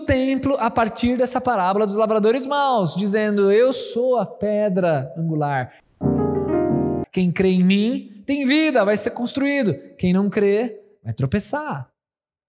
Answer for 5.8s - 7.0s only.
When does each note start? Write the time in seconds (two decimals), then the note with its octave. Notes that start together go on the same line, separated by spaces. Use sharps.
6.01 F1 F2 D3 G3 A#3
6.18 G#4
6.35 G4
6.48 D#4
6.52 F4
6.69 F1 F2 D3 G3 A#3 D#4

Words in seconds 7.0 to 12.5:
Quem crê em mim tem vida, vai ser construído. Quem não crê vai tropeçar,